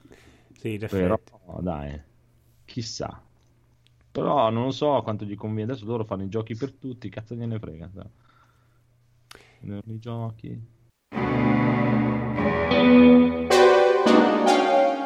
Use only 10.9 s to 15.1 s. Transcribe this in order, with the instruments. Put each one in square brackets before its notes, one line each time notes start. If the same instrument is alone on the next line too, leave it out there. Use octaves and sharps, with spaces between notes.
[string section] D2 B2
E2
[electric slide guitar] B3
[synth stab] F#4 G4 B4 C5 D5 G5
G#3 A#3 D4 D#4 F#4
C#4 F5 G5